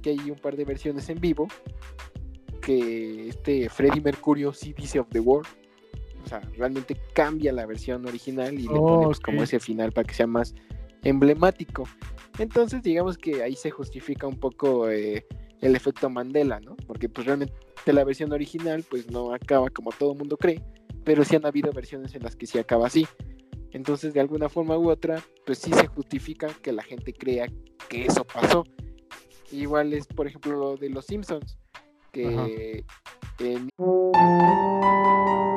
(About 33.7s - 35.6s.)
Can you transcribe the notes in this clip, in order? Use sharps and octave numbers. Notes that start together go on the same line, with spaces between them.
F#3
F3 A5
A5
G3 A#5
B5
B5
A#5